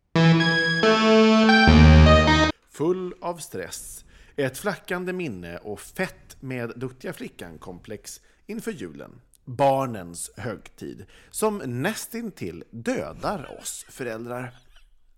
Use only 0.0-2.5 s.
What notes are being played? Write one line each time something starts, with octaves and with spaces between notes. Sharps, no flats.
E3
G#6
A3
G5
D#2
D#5
D#4